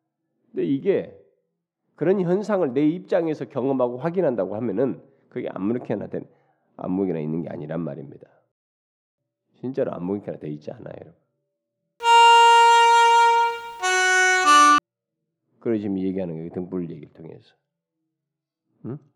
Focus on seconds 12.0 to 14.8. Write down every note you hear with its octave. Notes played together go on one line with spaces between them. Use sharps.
A#4
F#4
D4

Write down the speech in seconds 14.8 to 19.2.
그걸 지금 얘기하는 거예요. 등불 얘기를 통해서. 응?